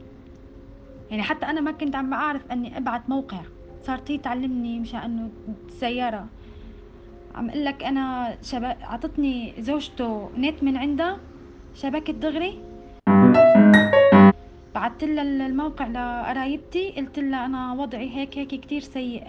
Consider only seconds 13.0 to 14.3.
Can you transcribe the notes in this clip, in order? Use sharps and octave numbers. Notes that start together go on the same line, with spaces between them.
G2
B2
E5
G#2
A#6
C#5
G2